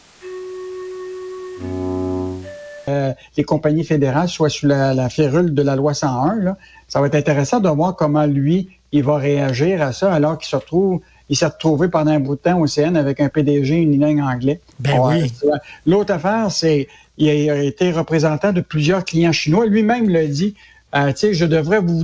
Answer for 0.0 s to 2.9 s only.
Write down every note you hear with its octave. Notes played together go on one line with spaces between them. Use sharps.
F#4
F#2 B3
D5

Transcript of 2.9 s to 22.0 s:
euh, les compagnies fédérales soient sous la, la, férule de la loi 101, là. Ça va être intéressant de voir comment lui, il va réagir à ça alors qu'il se retrouve il s'est retrouvé pendant un bout de temps au CN avec un PDG unilingue anglais. Ben oui. L'autre affaire, c'est il a été représentant de plusieurs clients chinois. Lui-même l'a dit. Euh, je devrais vous